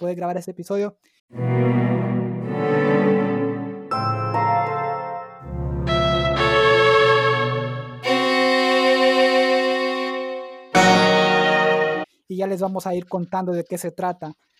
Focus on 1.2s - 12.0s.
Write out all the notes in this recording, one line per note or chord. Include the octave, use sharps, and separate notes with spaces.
B2 E3 G3 A#3
A#2 D3 G3 B3 C#4 A4
A2 C#3 F3 C5 G5 E6
A4 F5 A#5 C#6 D#6
C5
C#2 B2 F3
E5
A4 C#5
B2 D3
C4 F#4
A#1 D#3 F#3 A#4 D#5 F#5